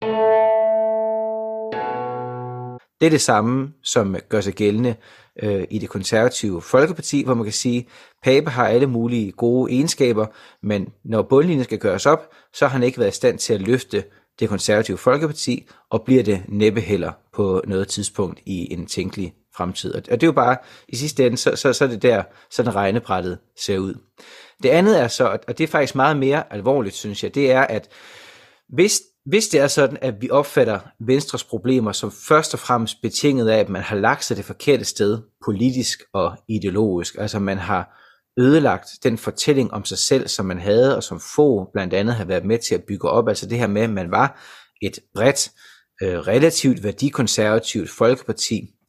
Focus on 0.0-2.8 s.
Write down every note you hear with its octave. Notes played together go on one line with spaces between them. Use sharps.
A3
B2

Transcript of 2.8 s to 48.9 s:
Det er det samme, som gør sig gældende øh, i det konservative Folkeparti, hvor man kan sige, at Pape har alle mulige gode egenskaber, men når bundlinjen skal gøres op, så har han ikke været i stand til at løfte det konservative Folkeparti, og bliver det næppe heller på noget tidspunkt i en tænkelig fremtid. Og det er jo bare, i sidste ende, så, så, så er det der, sådan regnebrættet ser ud. Det andet er så, og det er faktisk meget mere alvorligt, synes jeg, det er, at hvis, hvis det er sådan, at vi opfatter Venstres problemer som først og fremmest betinget af, at man har lagt sig det forkerte sted, politisk og ideologisk, altså man har ødelagt den fortælling om sig selv, som man havde, og som få blandt andet har været med til at bygge op, altså det her med, at man var et bredt, øh, relativt værdikonservativt folkeparti,